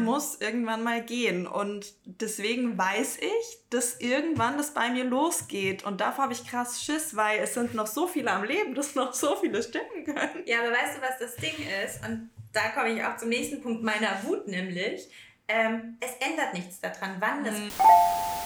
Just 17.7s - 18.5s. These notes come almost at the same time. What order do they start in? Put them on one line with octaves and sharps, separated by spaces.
G5 A5 F5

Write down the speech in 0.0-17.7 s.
muss irgendwann mal gehen. Und deswegen weiß ich, dass irgendwann das bei mir losgeht. Und davor habe ich krass Schiss, weil es sind noch so viele am Leben, dass noch so viele stimmen können. Ja, aber weißt du, was das Ding ist? Und da komme ich auch zum nächsten Punkt meiner Wut, nämlich, ähm, es ändert nichts daran, wann das mm.